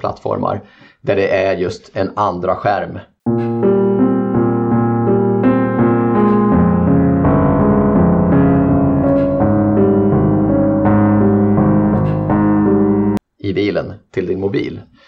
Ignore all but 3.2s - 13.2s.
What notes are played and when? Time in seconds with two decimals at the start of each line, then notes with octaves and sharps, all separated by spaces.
3.26 A#2
3.63 G3
3.99 C4
4.34 A#2
4.71 A#2
5.07 G3
5.43 C4
5.79 A#2
6.15 G#3
6.52 F2
6.87 C#3
7.24 G1
7.59 G#3
7.95 F2
8.32 C#3
8.68 G1
9.04 C#4
9.40 G#2
9.77 G3
10.12 G#1
10.49 C#4
10.85 G#2
11.21 G3
11.57 G#1
11.93 G#1
12.30 G#2
12.66 G3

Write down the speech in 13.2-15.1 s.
i bilen till din mobil.